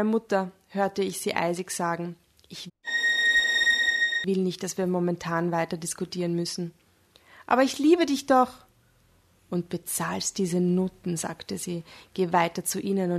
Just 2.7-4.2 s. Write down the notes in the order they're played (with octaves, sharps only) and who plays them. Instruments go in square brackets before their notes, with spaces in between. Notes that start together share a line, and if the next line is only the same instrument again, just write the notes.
[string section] A#6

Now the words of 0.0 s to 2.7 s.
Mutter, hörte ich sie eisig sagen. Ich